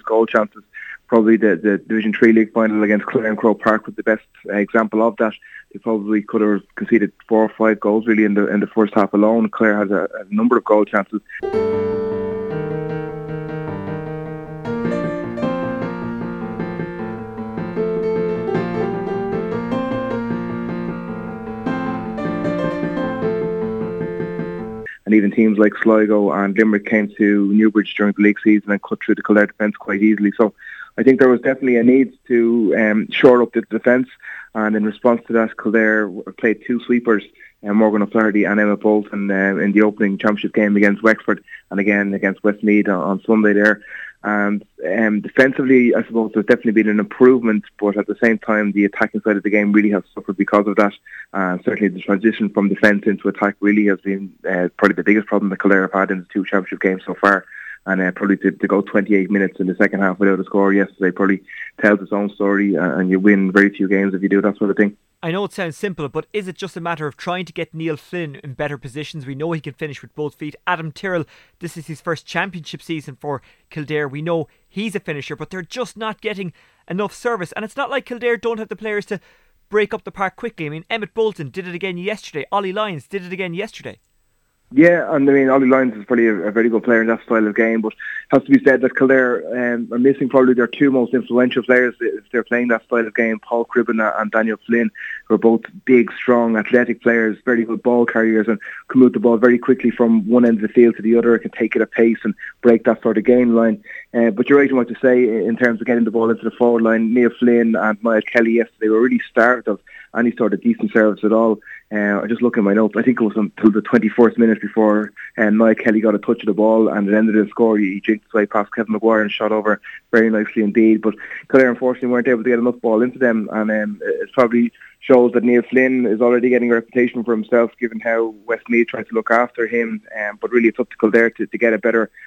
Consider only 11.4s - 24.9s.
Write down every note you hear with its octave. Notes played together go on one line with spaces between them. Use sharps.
G4
G2 A3 A4
G2
G2
G2
G2
D#3
D#3
D#3
D#3
D#3
D#3
G2
D#3
D#3
D#3
D#3
A#2 A#3 A#4
F3
D4 D5
F3
A#2
D5
F3 C4 C5
A#2
F3 A#3 A#4
A#2
F3
A2
F3
F3
A2
A2
A2
F3
F3 A3 A4
F3
A3 A4
F3
A3 A4
A#2
G4
A#2 F3 F4
A#2 A4
G3 G4
F3
G3 G4
A#2
F3 A3 A4
A#2 A#3 A#4
A#2 C4 C5
A#2 C4 C5
A#2 A#3 A#4
F3
A#2
F3
F3
A2
A2
A2
F3 C4 C5
A2
A2
D4 D5
F3
F3 D4 D5
C5
F3
D4 D5
F3
C4 C5
A2
F3 A3 A4
F3
A2
F3
F3
F3
F3
A2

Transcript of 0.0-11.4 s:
goal chances. Probably the, the Division 3 league final against Clare and Croke Park was the best uh, example of that. They probably could have conceded four or five goals really in the in the first half alone. Clare had a, a number of goal chances,